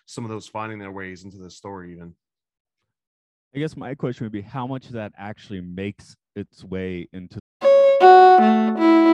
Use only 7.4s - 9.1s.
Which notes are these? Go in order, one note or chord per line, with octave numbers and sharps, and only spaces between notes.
C#5
F#4
A3
E4